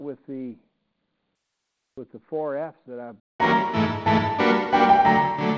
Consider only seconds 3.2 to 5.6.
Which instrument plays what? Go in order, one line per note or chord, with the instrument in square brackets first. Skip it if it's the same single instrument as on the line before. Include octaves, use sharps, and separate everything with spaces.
[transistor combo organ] E3 G3 A#3 C#4 F#4 [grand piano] A#5
[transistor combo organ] G#2 E3 A3
[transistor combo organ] G#2 E3 A3 [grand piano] A5
[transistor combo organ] G3 A#3 D4 F#4 B4
[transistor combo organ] G3 A#3 D4 F#4 B4 [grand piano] G5
[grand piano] G5
[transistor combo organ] D3 F#3 A3 [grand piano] A#5
[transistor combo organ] D3 F#3 A3